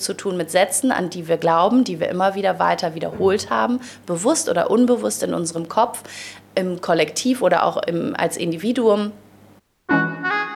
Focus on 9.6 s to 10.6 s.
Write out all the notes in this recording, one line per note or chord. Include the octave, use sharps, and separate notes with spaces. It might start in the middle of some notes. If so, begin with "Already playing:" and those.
E3 G#3 C#4 E4 F#4
F#4
G#4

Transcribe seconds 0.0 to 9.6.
zu tun, mit Sätzen, an die wir glauben, die wir immer wieder weiter wiederholt haben, bewusst oder unbewusst in unserem Kopf, im Kollektiv oder auch im, als Individuum